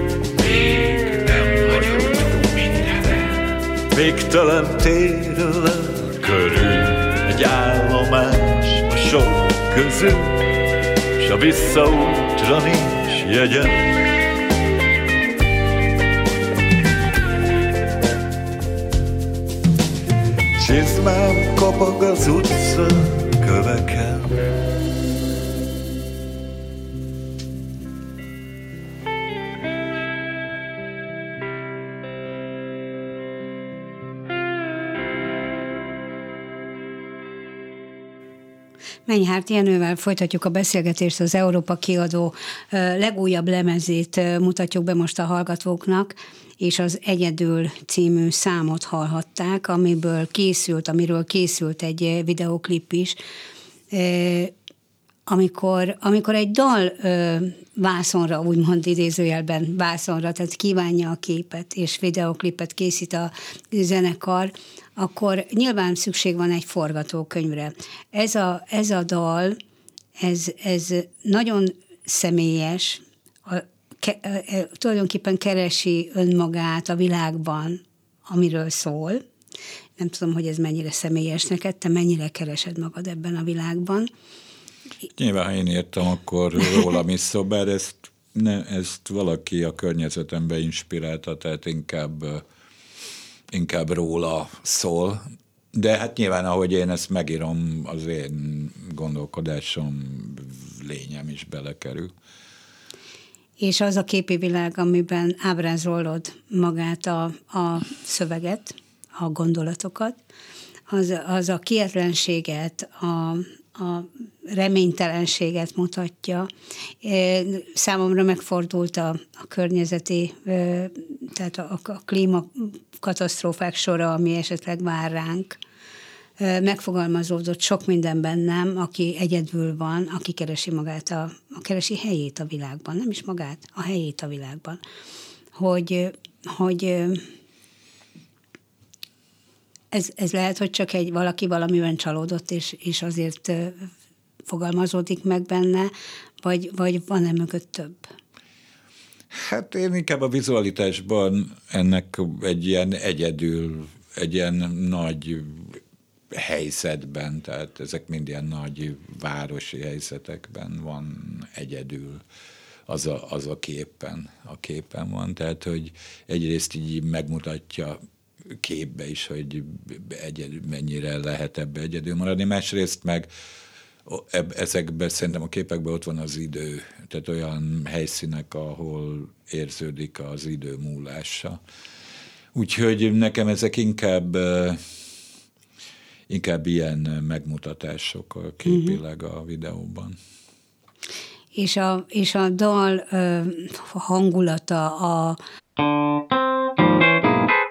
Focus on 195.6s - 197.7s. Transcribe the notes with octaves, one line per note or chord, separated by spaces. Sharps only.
D3
C4
D#2 G#2 F3 G3
E3 C#4 C5
B1 G#2 G#3 A#3 E4 G#4
G#4 A4 B4 C5